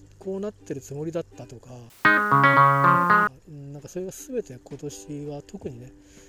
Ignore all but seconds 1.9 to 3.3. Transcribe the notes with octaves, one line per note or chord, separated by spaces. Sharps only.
G#3 D#4
C#3
C#4
C#3
F3
G#3